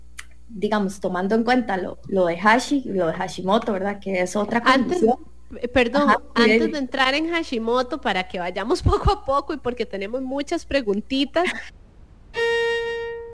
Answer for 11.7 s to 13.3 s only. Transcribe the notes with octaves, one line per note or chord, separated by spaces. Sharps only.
A#4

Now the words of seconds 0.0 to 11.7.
digamos, tomando en cuenta lo, lo de Hashi, lo de Hashimoto, ¿verdad? Que es otra condición. Perdón, antes de entrar en Hashimoto, para que vayamos poco a poco y porque tenemos muchas preguntitas,